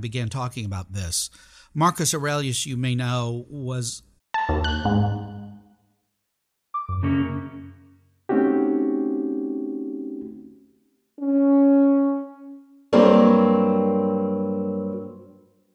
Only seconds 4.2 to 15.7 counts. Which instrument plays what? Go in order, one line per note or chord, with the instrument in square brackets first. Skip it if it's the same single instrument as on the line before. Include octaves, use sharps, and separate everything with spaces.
[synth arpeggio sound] A5
D#2
F#6
G#2
[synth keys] D6
F#2
[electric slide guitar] C#3 A#3 C#4
[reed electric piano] A3 C4 C#4 D#4 F#4 G4
[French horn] C#4
[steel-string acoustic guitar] G2 F#3 A#3 C4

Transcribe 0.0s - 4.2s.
began talking about this. Marcus Aurelius, you may know, was